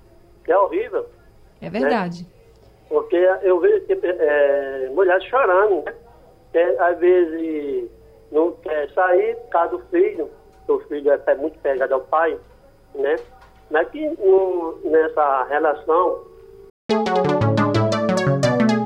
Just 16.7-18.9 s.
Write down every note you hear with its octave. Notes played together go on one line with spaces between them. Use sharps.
A3 G#4
F#3 F#4
G#4
D3 D4
A2 C#4
G#3 D4
A2 E4
A3 D5
F#3
C#5
C#3
B2 D5
A3
G#4